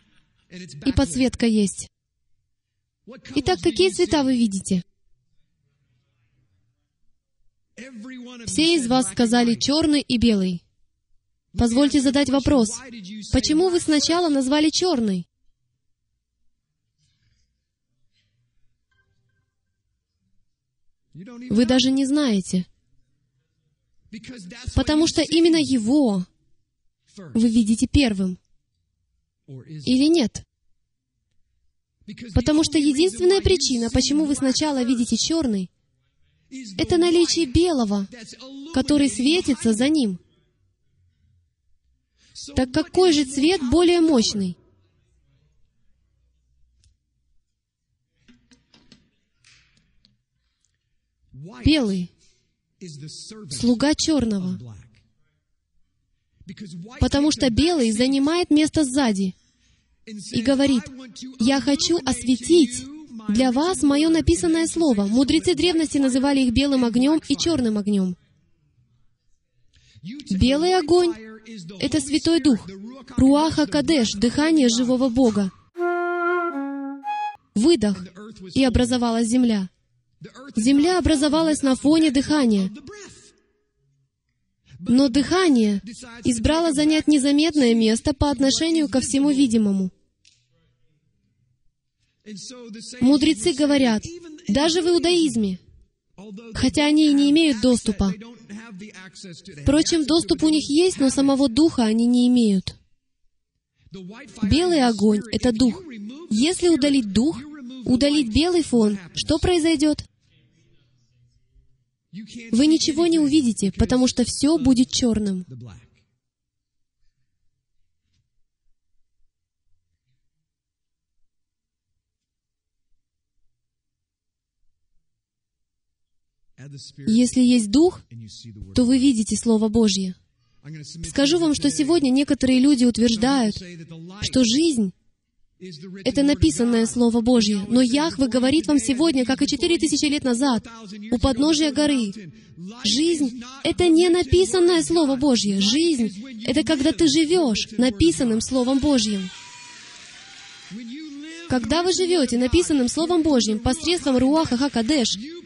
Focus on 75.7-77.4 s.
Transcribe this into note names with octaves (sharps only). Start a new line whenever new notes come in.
F4
C#4
G#5